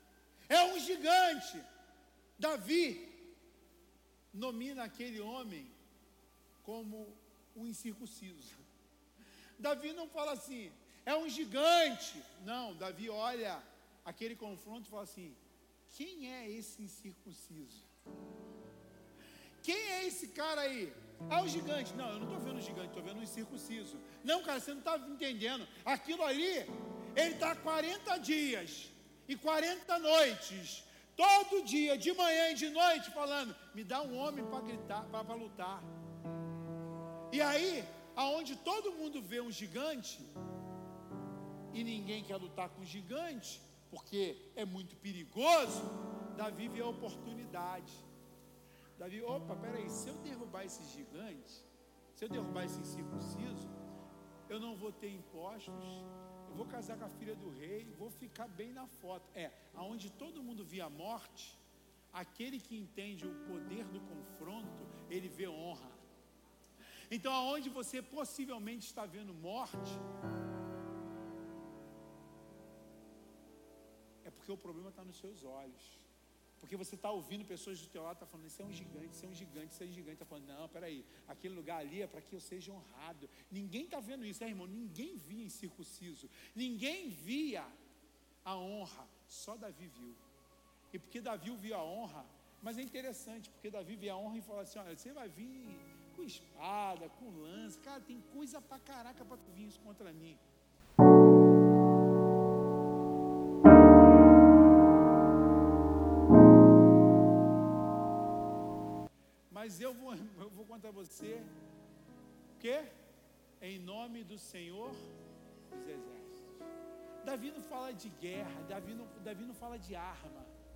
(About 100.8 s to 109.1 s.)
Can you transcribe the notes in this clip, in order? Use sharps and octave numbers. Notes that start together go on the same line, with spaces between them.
B2 F#3 A3 D4 F#4
D#2 D3 G3 A#3 D#4
A#2 F3 G#3 C4 D#4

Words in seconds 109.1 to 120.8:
Mas eu vou, eu vou contra você. Quê? Em nome do Senhor dos Exércitos. Davi não fala de guerra, Davi não, Davi não fala de arma,